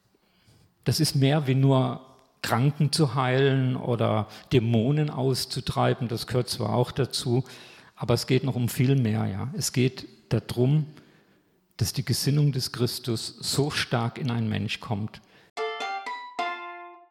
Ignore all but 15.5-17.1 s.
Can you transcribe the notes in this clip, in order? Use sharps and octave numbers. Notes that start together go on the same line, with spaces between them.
A4 D5 F5
G4 F5
B5
F4 F5 A5 C6